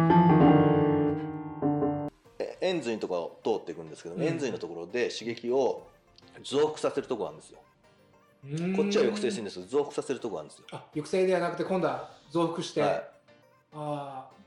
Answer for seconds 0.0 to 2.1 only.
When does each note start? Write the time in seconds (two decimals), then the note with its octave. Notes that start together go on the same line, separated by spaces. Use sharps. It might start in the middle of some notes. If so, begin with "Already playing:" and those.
Already playing: E3
0.10 F3
0.29 D#3
0.40 D3
0.48 D#3
1.62 D3
1.82 D3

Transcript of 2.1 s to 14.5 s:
円髄のところを通っていくんですけど、うん。円髄のところで刺激を増幅させるところがあるんですよ。こっちは抑制してるんですけど増幅させるところがあるんですよ。あ抑制ではなくて今度は増幅して、はい。ああ